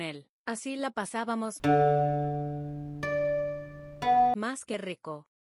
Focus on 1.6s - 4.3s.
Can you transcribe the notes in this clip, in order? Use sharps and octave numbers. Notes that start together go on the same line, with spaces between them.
D3
D5
B3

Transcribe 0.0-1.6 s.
él, así la pasábamos